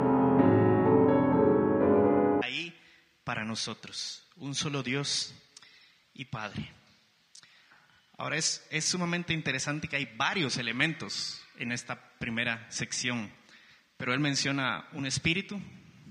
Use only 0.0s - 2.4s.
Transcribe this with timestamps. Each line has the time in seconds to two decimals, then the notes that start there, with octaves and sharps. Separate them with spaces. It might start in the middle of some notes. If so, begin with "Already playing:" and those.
Already playing: F1 F2 C#3 G#3 C#4 A4
0.37 A1 G#2 F#3 C#4
0.84 F1 F2 D3 A4
1.08 A4 C#5
1.32 G#2 F#3 C#4 A4 C#5
1.80 F#2 C#3 G#3 D4 B4 D5
2.05 G#4 B4